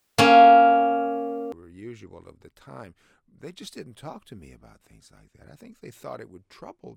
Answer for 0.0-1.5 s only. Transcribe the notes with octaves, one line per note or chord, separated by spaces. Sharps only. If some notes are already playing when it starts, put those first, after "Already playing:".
A#3 C#4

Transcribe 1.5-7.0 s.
were usual of the time, they just didn't talk to me about things like that. I think they thought it would trouble